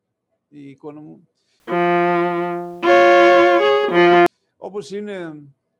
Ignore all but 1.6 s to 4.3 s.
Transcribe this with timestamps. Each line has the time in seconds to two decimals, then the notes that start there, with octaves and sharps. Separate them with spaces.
1.70 F3
2.84 F4 C#5
3.62 G#4
3.92 F3 F4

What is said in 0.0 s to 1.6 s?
η εικόνα μου,